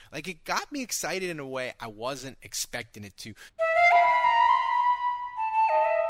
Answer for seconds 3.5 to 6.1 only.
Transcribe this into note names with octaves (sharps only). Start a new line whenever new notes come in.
E5
F5
B5
B5
A#5
B5
C6
B5
B5
A5
A5
D#5
E5